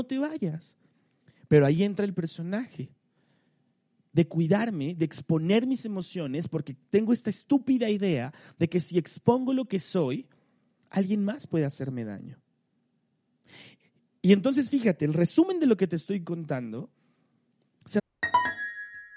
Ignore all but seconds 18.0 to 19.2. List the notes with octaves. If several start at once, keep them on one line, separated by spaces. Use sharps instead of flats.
A#6
B5
G#6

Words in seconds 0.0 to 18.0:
te vayas. Pero ahí entra el personaje de cuidarme, de exponer mis emociones, porque tengo esta estúpida idea de que si expongo lo que soy, alguien más puede hacerme daño. Y entonces fíjate, el resumen de lo que te estoy contando se